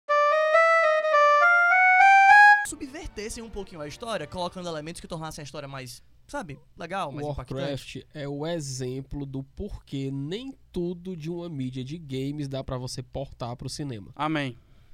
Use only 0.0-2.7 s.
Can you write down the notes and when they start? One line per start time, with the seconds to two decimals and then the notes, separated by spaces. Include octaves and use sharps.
0.09 D5
0.31 D#5
0.54 E5
0.83 D#5
1.03 D#5
1.12 D5
1.41 F5
1.70 F#5
2.00 G5
2.29 G#5